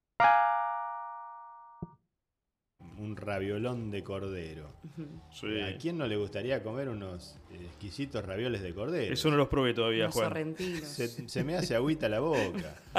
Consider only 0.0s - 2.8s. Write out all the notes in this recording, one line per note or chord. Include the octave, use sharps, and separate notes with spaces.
F5 G#5 A#5 D6 F#6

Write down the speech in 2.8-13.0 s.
un raviolón de cordero. Sí. ¿A quién no le gustaría comer unos exquisitos ravioles de cordero? Eso no los probé todavía, Los Juan. sorrentinos. Se, se me hace agüita la boca,